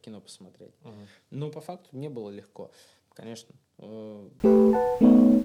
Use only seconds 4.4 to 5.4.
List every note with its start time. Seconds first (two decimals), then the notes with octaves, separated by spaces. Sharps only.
4.44 A3 G4 B4
4.73 B4 F#5 A5
5.01 A3 B3 D#4 C#5